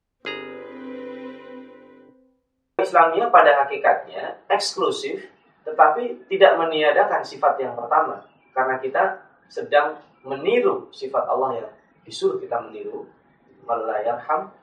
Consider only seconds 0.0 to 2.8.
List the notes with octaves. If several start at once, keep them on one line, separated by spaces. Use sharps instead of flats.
G1 C4 G#4 B4 A#5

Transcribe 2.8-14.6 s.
Islamiyah pada hakikatnya eksklusif, tetapi tidak meniadakan sifat yang pertama. Karena kita sedang meniru sifat Allah yang disuruh kita meniru. Malayarham